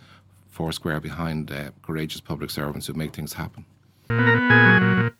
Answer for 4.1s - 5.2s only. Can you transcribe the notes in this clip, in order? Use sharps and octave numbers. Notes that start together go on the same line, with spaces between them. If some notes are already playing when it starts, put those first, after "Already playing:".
Already playing: A#2
B3
A#4 A#5
B3
A#2 G#4 G#5
F#3
A#2
A#2